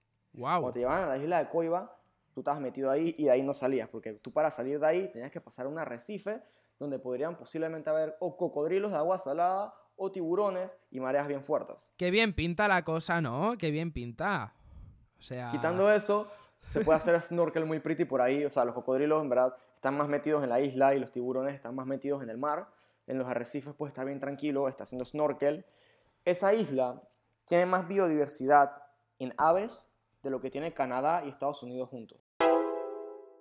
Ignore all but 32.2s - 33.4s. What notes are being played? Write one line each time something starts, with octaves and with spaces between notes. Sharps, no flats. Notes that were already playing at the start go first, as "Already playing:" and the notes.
E4 G4 G#4 B4 C5 E5